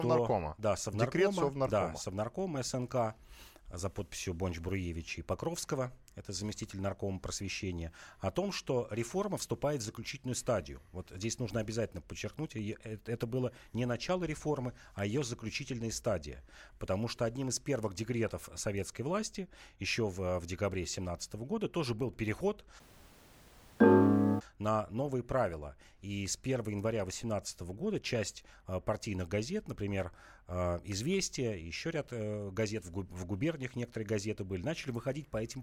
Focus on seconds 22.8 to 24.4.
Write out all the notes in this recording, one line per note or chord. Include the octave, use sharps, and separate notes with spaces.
G#2 C#4 F#4 A#4 A5